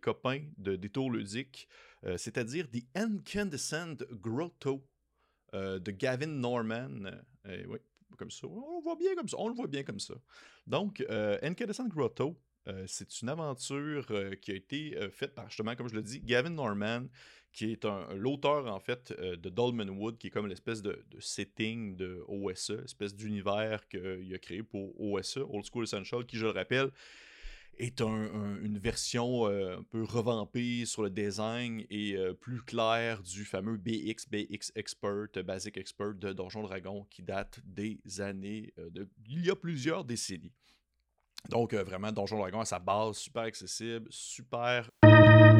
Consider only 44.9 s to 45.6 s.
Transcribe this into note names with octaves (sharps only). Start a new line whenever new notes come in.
A2 D#4 D#5
A2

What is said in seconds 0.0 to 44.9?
copains de Détour Ludique, c'est-à-dire The Incandescent Grotto de Gavin Norman. oui, comme ça. On le voit bien comme ça. On le voit bien comme ça. Donc, Incandescent Grotto, c'est une aventure qui a été faite par, justement, comme je le dis, Gavin Norman, qui est l'auteur, en fait, de Dolman Wood, qui est comme l'espèce de, de, setting de OSE, espèce d'univers qu'il a créé pour OSE, Old School Essential, qui, je le rappelle, est une version euh, un peu revampée sur le design et euh, plus claire du fameux BX, BX Expert, Basic Expert de Donjon Dragon qui date des années, euh, il y a plusieurs décennies. Donc, euh, vraiment, Donjon Dragon à sa base, super accessible, super